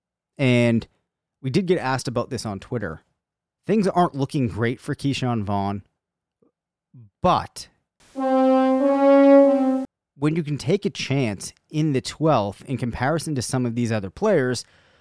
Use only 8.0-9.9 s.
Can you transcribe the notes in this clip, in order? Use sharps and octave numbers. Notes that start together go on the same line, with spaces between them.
C4
C#4
C4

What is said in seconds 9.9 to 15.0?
when you can take a chance in the 12th in comparison to some of these other players,